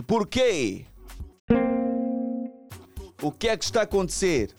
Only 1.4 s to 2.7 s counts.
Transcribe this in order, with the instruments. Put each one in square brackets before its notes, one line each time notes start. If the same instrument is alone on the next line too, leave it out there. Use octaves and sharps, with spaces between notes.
[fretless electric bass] A#3 C4